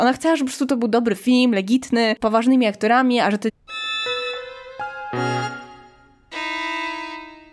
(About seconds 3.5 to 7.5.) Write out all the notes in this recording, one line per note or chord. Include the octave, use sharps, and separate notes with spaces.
E6 A6
B4
C5
G#5 F6
B2 C#4 G#4 F6
D#4 E4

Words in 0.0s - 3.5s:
Ona chciała, żeby po prostu to był dobry film, legitny, poważnymi aktorami, a że te